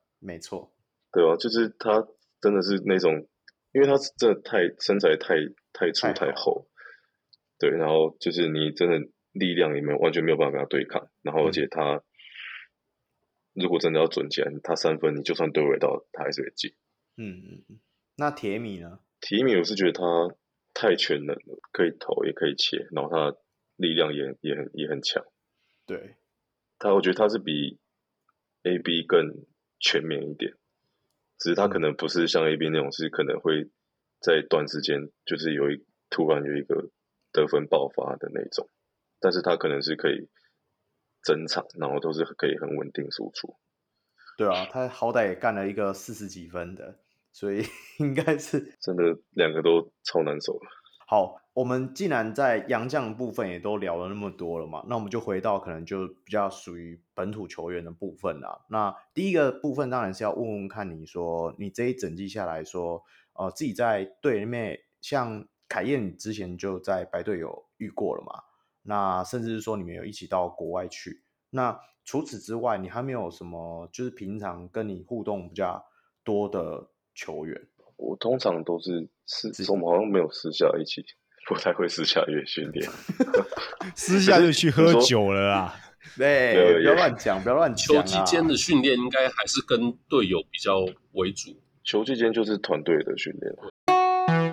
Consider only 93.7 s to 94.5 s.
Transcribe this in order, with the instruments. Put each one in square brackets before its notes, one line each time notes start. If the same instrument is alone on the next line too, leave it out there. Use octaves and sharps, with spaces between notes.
[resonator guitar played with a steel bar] F#4
[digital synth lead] E3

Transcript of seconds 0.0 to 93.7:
没错，对吧？就是他真的是那种，因为他是真的太身材太太粗太厚，对，然后就是你真的力量也没有完全没有办法跟他对抗，然后而且他、嗯、如果真的要准起来，他三分你就算对位到，他还是会进。嗯嗯嗯，那铁米呢？铁米我是觉得他太全能了，可以投也可以切，然后他。力量也也很也很强，对他，我觉得他是比 AB 更 全面一点，只是他可能不是像 AB 那种，是可能会 在短时间就是有一突然有一个得分爆发的那种，但是他可能是可以整场，然后都是可以很稳定输出。对啊，他好歹也干了一个四十几分的，所以应该是真的两个都超难守了。好，我们既然在洋将部分也都聊了那么多了嘛，那我们就回到可能就比较属于本土球员的部分啦。那第一个部分当然是要问问看你说，你这一整季下来说，呃，自己在队里面，像凯燕，之前就在白队有遇过了嘛？那甚至是说你们有一起到国外去。那除此之外，你还没有什么就是平常跟你互动比较多的球员？我通常都是私，我们好像没有私下一起，不太会私下约训练，私下就去喝酒了啊。对，对不要乱讲，不要乱讲。球季间的训练应该还是跟队友比较为主。球季间就是团队的训练。